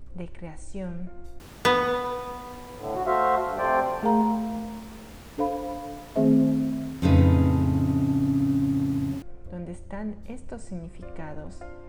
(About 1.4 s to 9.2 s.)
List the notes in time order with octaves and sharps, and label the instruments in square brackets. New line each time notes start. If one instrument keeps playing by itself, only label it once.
[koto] B3
[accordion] A2 D3
F#4
A3 F#4 C5 E5 F5
G2
C3 F3 A3 C5 D5 G5
[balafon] A3 G#4 A#4 F5 A#5 B5
D4 A4 C5 F5 B5
D#3 A3 C4 G#4 C5 E5
[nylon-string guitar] F2 A2 C#3 C#4 D#4 B4